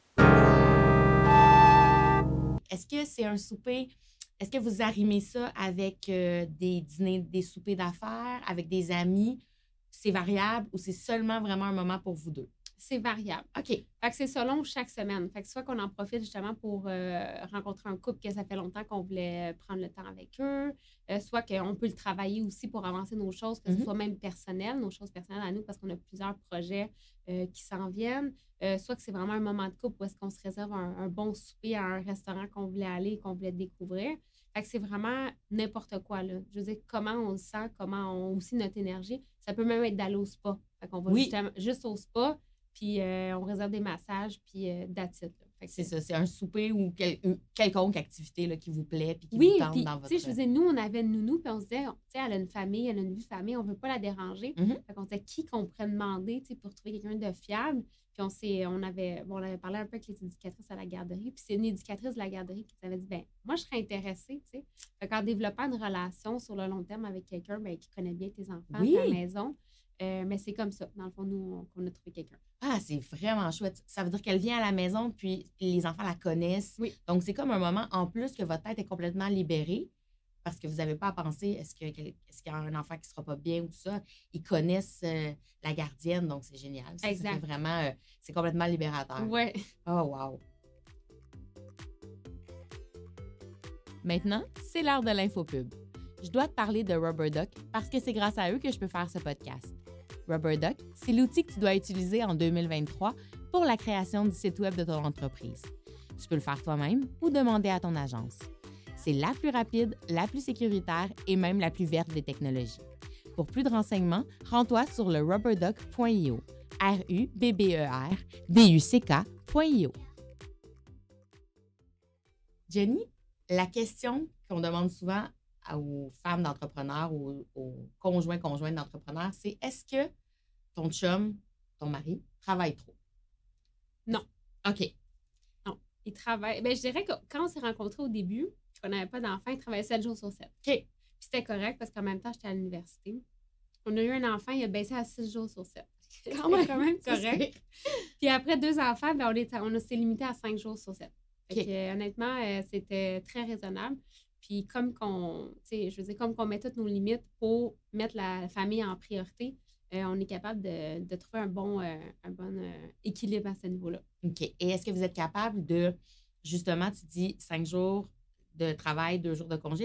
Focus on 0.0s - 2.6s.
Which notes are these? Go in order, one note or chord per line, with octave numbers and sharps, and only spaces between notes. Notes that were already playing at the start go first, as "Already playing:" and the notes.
F1 C2 D#3 G#3 C#4 G4 F6
A5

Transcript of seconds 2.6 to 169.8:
Est-ce que c'est un souper? Est-ce que vous arrimez ça avec euh, des dîners, des soupers d'affaires, avec des amis? C'est variable ou c'est seulement vraiment un moment pour vous deux? C'est variable. OK. Fait que c'est selon chaque semaine. Fait que soit qu'on en profite justement pour euh, rencontrer un couple que ça fait longtemps qu'on voulait prendre le temps avec eux, euh, soit qu'on peut le travailler aussi pour avancer nos choses, que Mhm. ce soit même personnel, nos choses personnelles à nous, parce qu'on a plusieurs projets euh, qui s'en viennent. Soit que c'est vraiment un moment de couple où est-ce qu'on se réserve un, un bon souper à un restaurant qu'on voulait aller, qu'on voulait découvrir. Fait que c'est vraiment n'importe quoi. Là. Je veux dire, comment on se sent, comment on aussi notre énergie. Ça peut même être d'aller au spa. Fait qu'on va Oui. juste au spa, puis euh, on réserve des massages, puis euh, that's it, C'est ça, c'est un souper ou quel- une quelconque activité là, qui vous plaît puis qui Oui, vous tente puis, dans votre... sais, je faisais, nous, on avait une nounou, puis on se disait, tu sais, elle a une famille, elle a une vie de famille, on veut pas la déranger. Fait qu'on se disait, qui qu'on pourrait demander, tu sais, pour trouver quelqu'un de fiable? Puis on s'est, on avait, bon, on avait parlé un peu avec les éducatrices à la garderie, puis c'est une éducatrice de la garderie qui s'avait dit, ben moi, je serais intéressée, tu sais. Fait qu'en développant une relation sur le long terme avec quelqu'un, ben, qui connaît bien tes enfants, Oui. ta maison, euh, mais c'est comme ça, dans le fond, nous, on- qu'on a trouvé quelqu'un. Ah, c'est vraiment chouette. Ça veut dire qu'elle vient à la maison puis les enfants la connaissent. Oui. Donc, c'est comme un moment en plus que votre tête est complètement libérée parce que vous n'avez pas à penser est-ce qu'il y a un enfant qui ne sera pas bien ou tout ça? Ils connaissent euh, la gardienne, donc c'est génial. Ça, ça Exact. fait vraiment, euh, c'est complètement libérateur. Ouais. Oh, wow. Maintenant, c'est l'heure de l'infopub. Je dois te parler de Rubber Duck parce que c'est grâce à eux que je peux faire ce podcast. Rubber Duck, c'est l'outil que tu dois utiliser en 2023 pour la création du site web de ton entreprise. Tu peux le faire toi-même ou demander à ton agence. C'est la plus rapide, la plus sécuritaire et même la plus verte des technologies. Pour plus de renseignements, rends-toi sur le rubberduck.io. R-U-B-B-E-R D-U-C-K.io. Jenny, la question qu'on demande souvent aux femmes d'entrepreneurs ou aux conjoints, conjointes d'entrepreneurs, c'est est-ce que ton chum, ton mari, travaille trop? Non. OK. Il travaille. Ben, je dirais que quand on s'est rencontrés au début, qu'on n'avait pas d'enfant, il travaillait 7 jours sur 7. OK. Puis c'était correct parce qu'en même temps, j'étais à l'université. On a eu un enfant, il a baissé à 6 jours sur 7. Quand même. quand même correct. Puis après deux enfants, ben, on, est, on s'est limité à 5 jours sur 7. Fait OK. que, euh, honnêtement, euh, c'était très raisonnable. Puis comme qu'on, tu sais, je veux dire, comme qu'on met toutes nos limites pour mettre la famille en priorité, euh, on est capable de, de trouver un bon, euh, un bon euh, équilibre à ce niveau-là. OK. Et est-ce que vous êtes capable de, justement, tu dis cinq jours de travail, deux jours de congé.